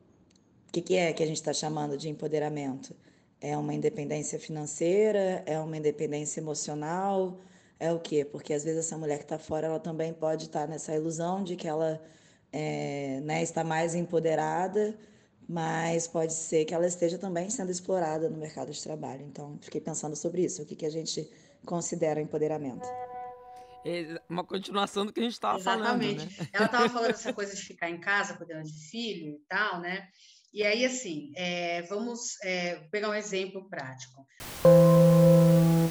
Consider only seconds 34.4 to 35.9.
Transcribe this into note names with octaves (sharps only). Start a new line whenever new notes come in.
E3 C5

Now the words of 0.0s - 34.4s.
o que, que é que a gente está chamando de empoderamento? É uma independência financeira? É uma independência emocional? É o quê? Porque às vezes essa mulher que está fora, ela também pode estar tá nessa ilusão de que ela é, né, está mais empoderada, mas pode ser que ela esteja também sendo explorada no mercado de trabalho. Então, fiquei pensando sobre isso. O que, que a gente considera empoderamento? É uma continuação do que a gente estava falando. Exatamente. Né? Ela estava falando essa coisa de ficar em casa cuidando de filho e tal, né? E aí, assim, é, vamos é, pegar um exemplo prático.